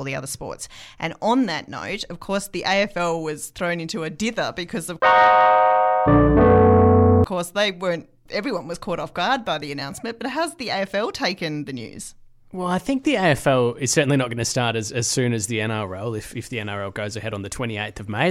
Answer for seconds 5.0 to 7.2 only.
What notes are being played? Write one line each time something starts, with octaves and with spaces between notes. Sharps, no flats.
C5 D#5 F#5 A#5 C#6
A#1 D3 D5
F#2 A3 B3